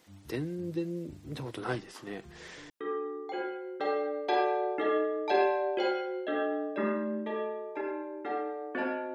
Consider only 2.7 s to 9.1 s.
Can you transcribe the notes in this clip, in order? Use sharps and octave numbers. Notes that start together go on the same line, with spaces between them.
D4 F#4 A4
F#4 C5 G5
D4 A4 D5 G5
F#4 A4 D5 F#5 A5
D#4 A4 D#5
G4 D5 F#5 A5
F#4 C5 G5
D4 A4 D#5
A3 D#4 G4 D5
F#4 A4 D#5 A5
D#4 G4 D5 A5
D#4 A4 D5 F#5 A5
C4 F#4 C5 D#5 A5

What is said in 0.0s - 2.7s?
全然見たことないですね。